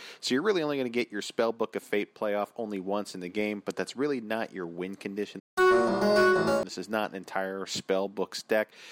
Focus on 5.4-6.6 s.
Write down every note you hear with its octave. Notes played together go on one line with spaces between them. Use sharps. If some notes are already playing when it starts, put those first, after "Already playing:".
F#4
A#2
C2
G#3
F#4
A1
C#4